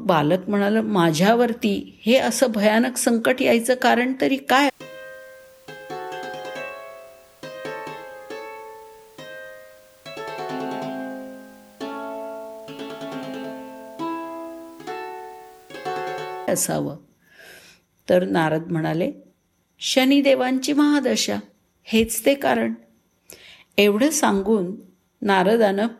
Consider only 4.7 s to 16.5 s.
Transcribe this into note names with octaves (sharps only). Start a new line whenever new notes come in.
C5 D#5
G#4 C5
F#4 A4
G#4 C5
G#4 C5
C5 D#5
C5 D#5
C#5 E5
C5 D#5
A4 C#5
G#4 C5
A4 C#5
C5 D#5
C#5 E5
A4 C#5
G#4 C5
F#4 A4
G#3 C4
A3
G#3
G#3 C4
A3 C#4
A3 C#4
A3 C#4
A3 C#4
A3 C#4
G#3 C4
G#3 C4
A3
A3
E4 G#4
G#4
F#4 A4
G#4 C5 C#5
F#4 A4
G#4 C5
A4 C#5
F#4 A4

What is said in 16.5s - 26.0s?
असावं? तर नारद म्हणाले शनिदेवांची महादशा हेच ते कारण. एवढं सांगून नारदानं